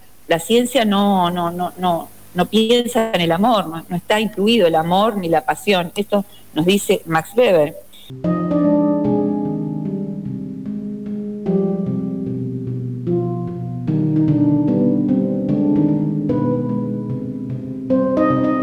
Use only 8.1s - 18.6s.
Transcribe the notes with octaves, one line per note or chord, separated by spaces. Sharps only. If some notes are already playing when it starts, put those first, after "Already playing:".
Already playing: C3
F3 D#4 D#5
D4 D5
G#3
C3 G#3 G#4
D#3
G3
C3
G#3
G#3
F3 G3 G4
C3
B2
B2
B2 F3 F4
B2
D#3 G3 D#4
D#4
B2 D3 D4
G3 B3
G3 C4
D3 G#3 D4
D#3 D#4
G#3
B2 B3 B4
G#3
C3
C3
G3 C4 C5
D#4 D#5
C3
D#4 D#5